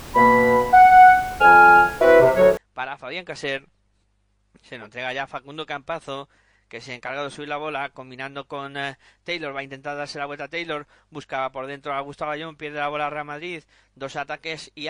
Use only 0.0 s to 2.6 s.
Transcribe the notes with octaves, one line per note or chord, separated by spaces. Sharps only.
B2 A#3 B5
F#5
F2 G#5 F6
C4 E4 F#4 B4
C3
D2 A2 F#3 F#4 C#5